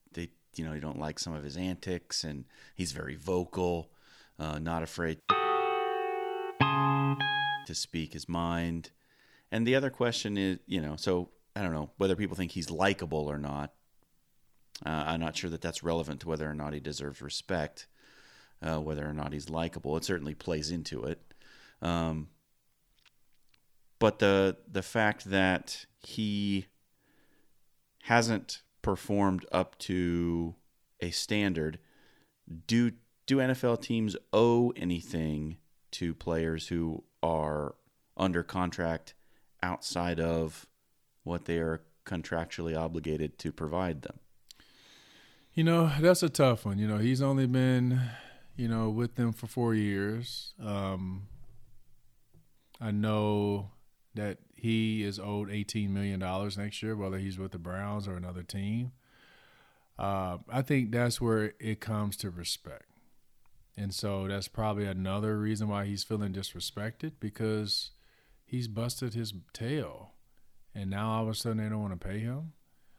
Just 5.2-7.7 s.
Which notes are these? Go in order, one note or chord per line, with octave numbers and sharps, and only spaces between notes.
F#4 G4 A4 D#6
C#3 G#5 A5 C6 D#6
G#5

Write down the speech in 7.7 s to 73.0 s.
to speak his mind. And the other question is, you know, so I don't know whether people think he's likable or not. Uh, I'm not sure that that's relevant to whether or not he deserves respect, uh, whether or not he's likable. It certainly plays into it. Um, but the the fact that he hasn't performed up to a standard, do do NFL teams owe anything to players who are under contract outside of what they are contractually obligated to provide them? You know, that's a tough one. You know, he's only been, you know, with them for four years. Um, I know that he is owed $18 million next year, whether he's with the Browns or another team. Uh, I think that's where it comes to respect. And so that's probably another reason why he's feeling disrespected because he's busted his tail. And now all of a sudden they don't want to pay him.